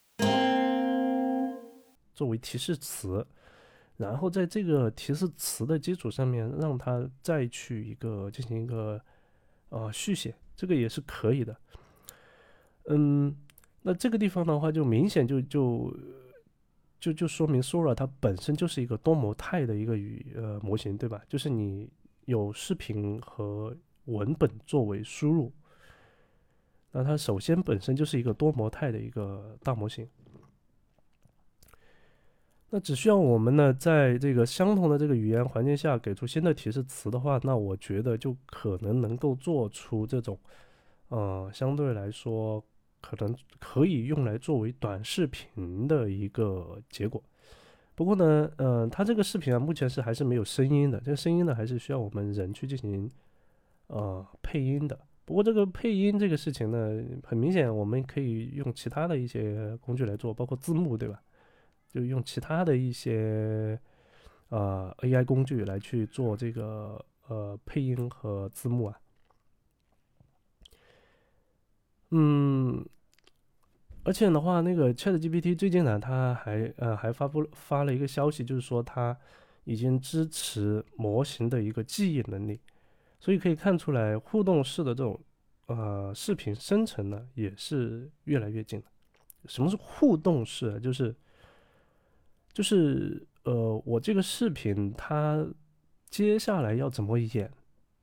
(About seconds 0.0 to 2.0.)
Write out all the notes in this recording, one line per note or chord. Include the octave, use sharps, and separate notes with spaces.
A#3 C4